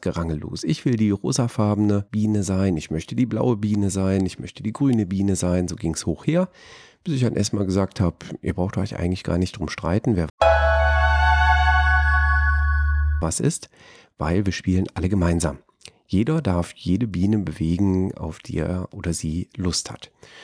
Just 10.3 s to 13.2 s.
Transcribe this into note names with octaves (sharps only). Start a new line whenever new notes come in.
D2 E5 F#5 G#5 A5 C#6 F#6 G#6